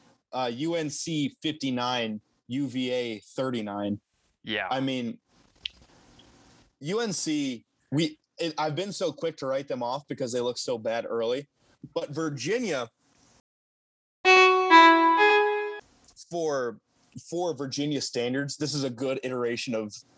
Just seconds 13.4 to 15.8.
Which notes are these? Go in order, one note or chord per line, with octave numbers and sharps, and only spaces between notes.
F#4
E4
G#4